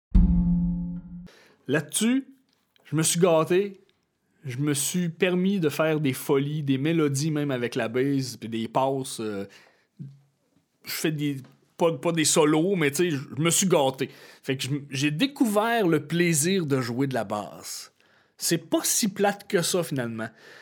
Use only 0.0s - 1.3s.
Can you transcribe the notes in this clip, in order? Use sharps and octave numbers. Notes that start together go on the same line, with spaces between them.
F3 C#4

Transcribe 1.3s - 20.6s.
Là-dessus, je me suis gâté. Je me suis permis de faire des folies, des mélodies même avec la base, puis des passes. euh, je fais des. Pas, pas des solos, mais tu sais, je me suis gâté. Fait que j'ai découvert le plaisir de jouer de la basse. C'est pas si plate que ça finalement.